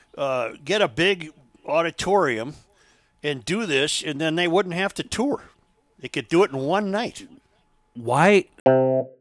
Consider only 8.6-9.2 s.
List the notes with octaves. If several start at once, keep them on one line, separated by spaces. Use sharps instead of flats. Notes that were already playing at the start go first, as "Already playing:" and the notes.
C3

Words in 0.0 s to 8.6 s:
uh, get a big auditorium and do this, and then they wouldn't have to tour? They could do it in one night. Why